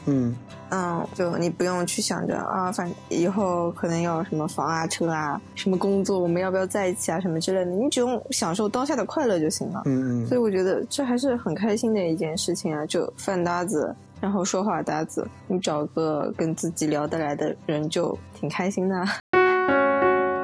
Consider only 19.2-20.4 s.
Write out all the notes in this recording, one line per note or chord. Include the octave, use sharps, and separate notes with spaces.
F#4
C#4
F#4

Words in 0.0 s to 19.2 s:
嗯嗯，就你不用去想着啊，反正以后可能要什么房啊、车啊、什么工作，我们要不要在一起啊，什么之类的，你只用享受当下的快乐就行了。嗯嗯，所以我觉得这还是很开心的一件事情啊，就饭搭子，然后说话搭子，你找个跟自己聊得来的人就挺开心的。